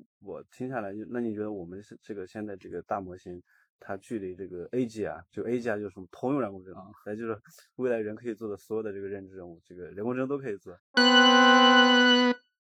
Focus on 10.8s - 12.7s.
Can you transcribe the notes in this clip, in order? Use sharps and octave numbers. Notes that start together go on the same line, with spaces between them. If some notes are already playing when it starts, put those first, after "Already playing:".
B3 C4 F#6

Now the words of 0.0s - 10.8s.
我听下来，那你觉得我们是这个现在这个大模型，它距离这个 AGI，就 AGI 就是什么通用人工智能，还就是 未来人可以做的所有的这个认知任务，这个人工智能都可以做。